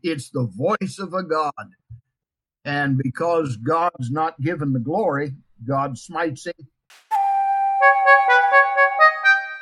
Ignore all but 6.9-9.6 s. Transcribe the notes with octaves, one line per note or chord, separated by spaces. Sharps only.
A5
G5
C#5
C#5
B4
C#5
C#5
D#5
G5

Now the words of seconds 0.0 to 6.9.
It's the voice of a God. And because God's not given the glory, God smites him